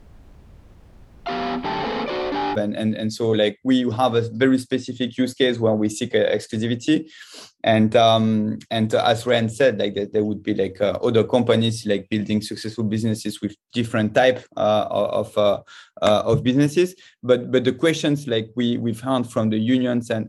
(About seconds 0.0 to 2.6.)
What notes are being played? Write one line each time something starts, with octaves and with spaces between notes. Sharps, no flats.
F2 B3 G4 F5
F#2 D3 A3 G4 A5
A3 A#3 C4 G#4 A4 B4
F#4 C5 D5
D4 G4 G#5